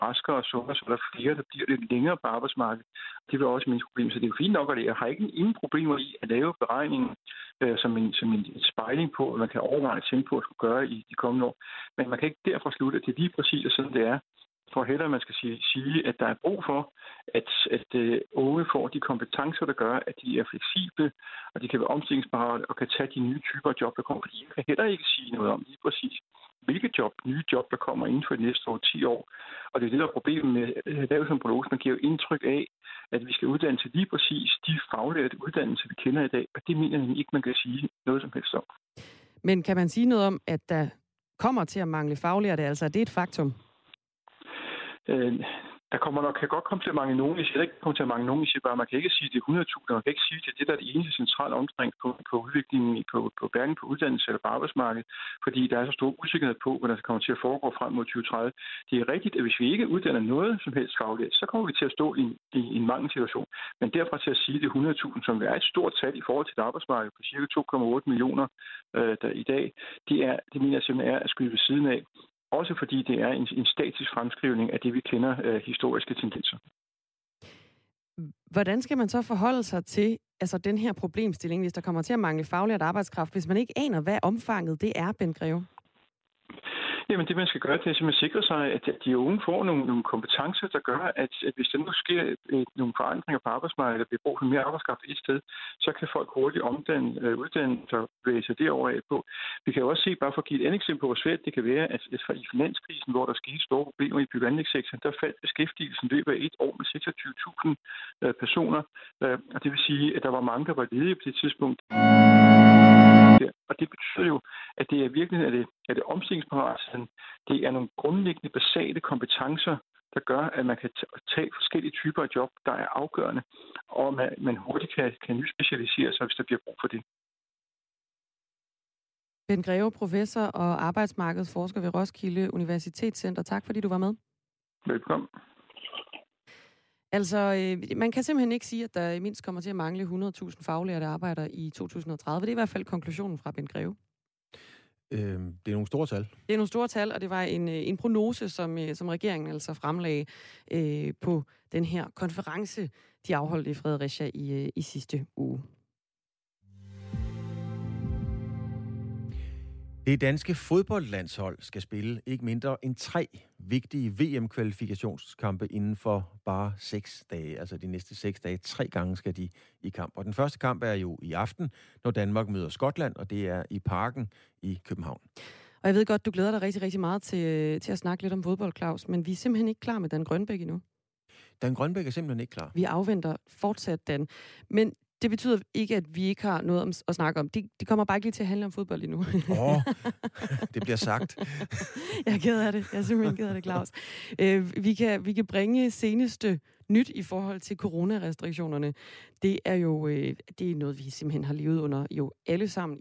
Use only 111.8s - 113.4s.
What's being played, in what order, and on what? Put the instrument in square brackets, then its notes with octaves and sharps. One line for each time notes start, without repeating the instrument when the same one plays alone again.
[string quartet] A2 E3 G#3 C#4 F#5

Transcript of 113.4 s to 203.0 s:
der. Og det betyder jo, at det er virkelig er det, er det omstillingsparatheden. Det er nogle grundlæggende basale kompetencer, der gør, at man kan tage forskellige typer af job, der er afgørende, og man, man hurtigt kan, kan nyspecialisere sig, hvis der bliver brug for det. Ben Greve, professor og arbejdsmarkedsforsker ved Roskilde Universitetscenter. Tak fordi du var med. Velkommen. Altså, øh, man kan simpelthen ikke sige, at der mindst kommer til at mangle 100.000 faglærte arbejdere i 2030. Det er i hvert fald konklusionen fra Ben Greve. Øh, det er nogle store tal. Det er nogle store tal, og det var en, øh, en prognose, som, øh, som regeringen altså fremlagde øh, på den her konference, de afholdt i Fredericia i, øh, i sidste uge. Det danske fodboldlandshold skal spille ikke mindre end tre vigtige VM-kvalifikationskampe inden for bare seks dage. Altså de næste seks dage. Tre gange skal de i kamp. Og den første kamp er jo i aften, når Danmark møder Skotland, og det er i Parken i København. Og jeg ved godt, du glæder dig rigtig, rigtig meget til, til at snakke lidt om fodbold, Claus, men vi er simpelthen ikke klar med Dan Grønbæk endnu. Dan Grønbæk er simpelthen ikke klar. Vi afventer fortsat Dan. Men det betyder ikke, at vi ikke har noget om, at snakke om. Det, de kommer bare ikke lige til at handle om fodbold endnu. Åh, oh, det bliver sagt. jeg er ked af det. Jeg er simpelthen ked af det, Claus. Øh, vi, kan, vi kan bringe seneste nyt i forhold til coronarestriktionerne. Det er jo øh, det er noget, vi simpelthen har levet under jo alle sammen